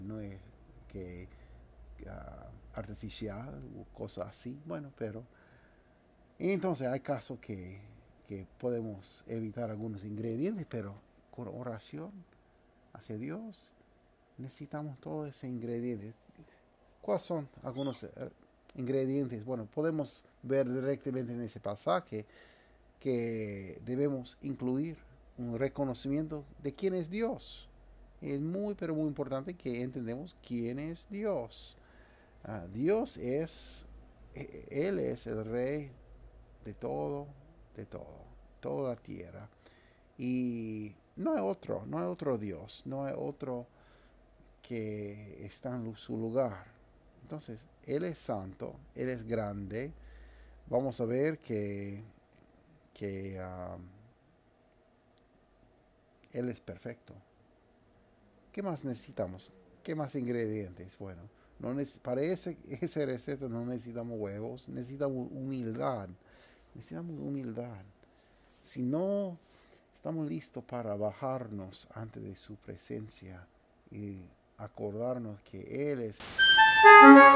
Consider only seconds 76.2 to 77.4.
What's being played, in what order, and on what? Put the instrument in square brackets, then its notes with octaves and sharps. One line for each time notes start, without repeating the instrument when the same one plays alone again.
[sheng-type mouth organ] G6
A5
G#4
C#4
C#5